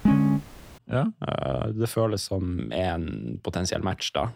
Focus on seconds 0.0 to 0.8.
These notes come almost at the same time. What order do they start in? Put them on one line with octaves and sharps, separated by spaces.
G#3 C#4 D3